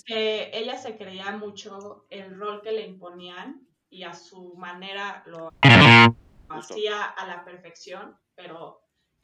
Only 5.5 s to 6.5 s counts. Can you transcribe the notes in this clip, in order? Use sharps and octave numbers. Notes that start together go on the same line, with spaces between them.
C#3
A#2
F#2
D3
A#2